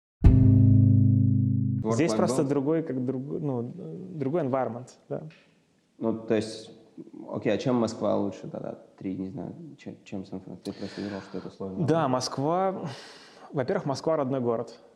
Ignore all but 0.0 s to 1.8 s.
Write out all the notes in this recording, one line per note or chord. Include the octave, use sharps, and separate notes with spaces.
G#2 C3